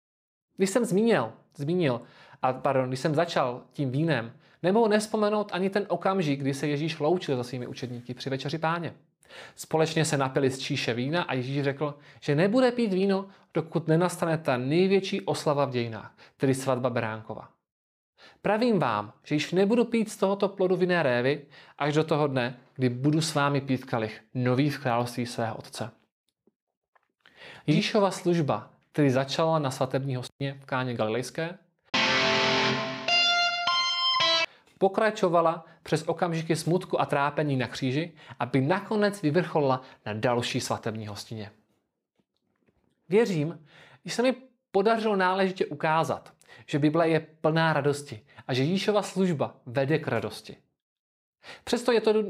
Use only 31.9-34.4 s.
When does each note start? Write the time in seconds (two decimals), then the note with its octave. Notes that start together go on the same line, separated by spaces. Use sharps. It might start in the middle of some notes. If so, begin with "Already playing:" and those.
31.95 C3 A3
33.09 F5
33.68 C6
34.20 E4